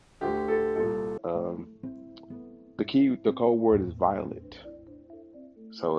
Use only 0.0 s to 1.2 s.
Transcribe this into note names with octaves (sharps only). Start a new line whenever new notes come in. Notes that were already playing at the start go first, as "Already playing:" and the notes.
D2 D3 G4
A4
C2 A#2 A4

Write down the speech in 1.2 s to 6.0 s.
um the key the code word is violet. So